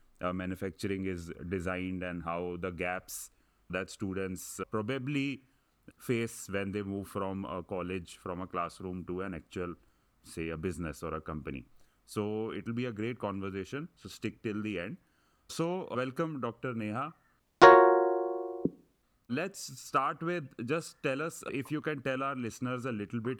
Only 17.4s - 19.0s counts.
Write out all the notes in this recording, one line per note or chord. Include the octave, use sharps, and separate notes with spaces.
F4 F#4 A#4 C#5